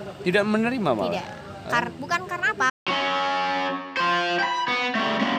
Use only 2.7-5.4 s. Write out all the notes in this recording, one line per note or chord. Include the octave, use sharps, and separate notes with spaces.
F#3 C#4
F4 C5
G5 B5
B3
G3 A3
A#3 C#4